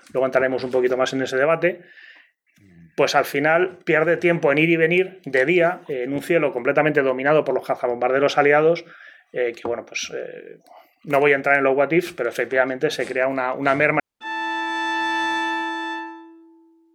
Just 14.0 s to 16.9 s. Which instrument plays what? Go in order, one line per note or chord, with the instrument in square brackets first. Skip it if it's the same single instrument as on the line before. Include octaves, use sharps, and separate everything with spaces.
[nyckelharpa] E4 A5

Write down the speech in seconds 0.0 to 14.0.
luego entraremos un poquito más en ese debate, pues al final pierde tiempo en ir y venir de día en un cielo completamente dominado por los cazabombarderos aliados, eh, que bueno, pues eh, no voy a entrar en los what ifs, pero efectivamente se crea una, una merma